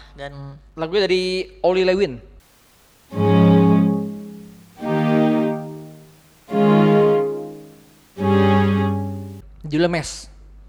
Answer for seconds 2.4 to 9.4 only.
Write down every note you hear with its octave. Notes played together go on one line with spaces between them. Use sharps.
G#2 F3 G#3 C#4
D#3 A#3 D#4 G4
D#3 G#3 C#4 F4
G2 G3 C#4 G#4